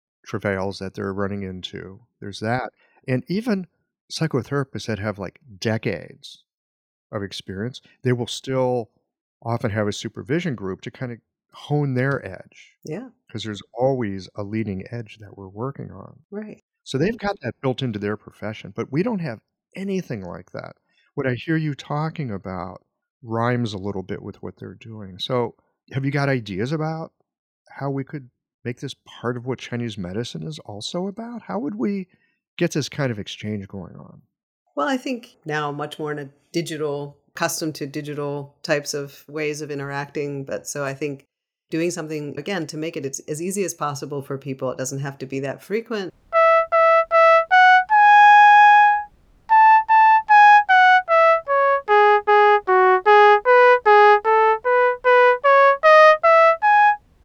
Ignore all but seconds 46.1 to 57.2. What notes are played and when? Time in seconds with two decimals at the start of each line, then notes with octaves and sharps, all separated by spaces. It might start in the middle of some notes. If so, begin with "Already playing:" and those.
46.34 E5
46.73 E5
47.13 E5
47.52 F#5
47.92 G#5
49.51 A5
49.90 A5
50.30 G#5
50.70 F#5
51.10 E5
51.49 C#5
51.89 G#4
52.28 G#4
52.68 F#4
53.07 G#4
53.47 B4
53.87 G#4
54.26 A4
54.66 B4
55.06 B4
55.45 C#5
55.84 D#5
56.24 E5
56.63 G#5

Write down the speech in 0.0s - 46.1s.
travails that they're running into. There's that. And even psychotherapists that have like decades of experience, they will still often have a supervision group to kind of hone their edge. Yeah. Because there's always a leading edge that we're working on. Right. So they've got that built into their profession, but we don't have anything like that. What I hear you talking about rhymes a little bit with what they're doing. So, have you got ideas about how we could make this part of what Chinese medicine is also about? How would we get this kind of exchange going on? Well, I think now much more in a digital, accustomed to digital types of ways of interacting. But so I think doing something again to make it as easy as possible for people. It doesn't have to be that frequent.